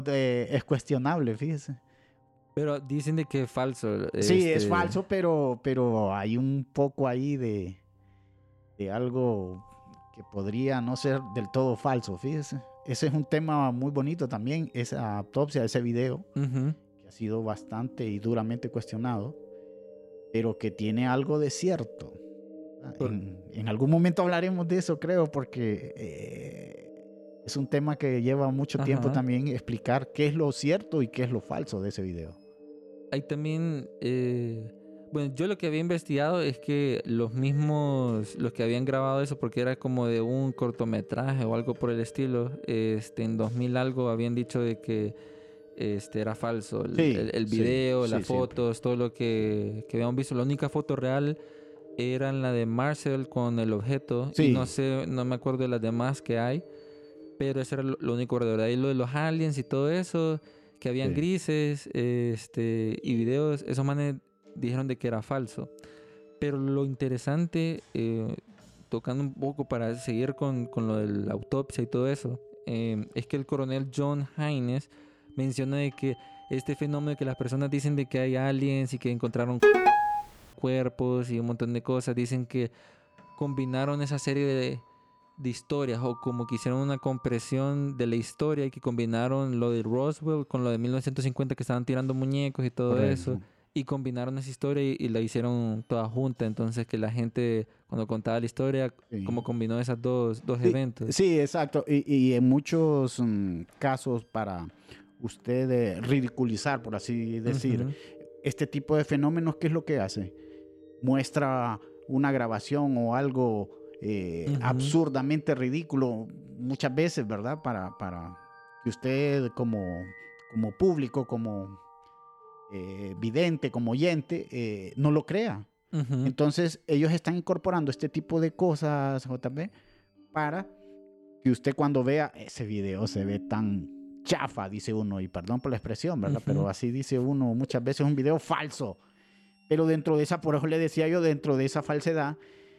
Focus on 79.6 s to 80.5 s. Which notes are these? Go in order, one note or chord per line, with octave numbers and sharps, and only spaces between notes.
G#4
F#4
G#5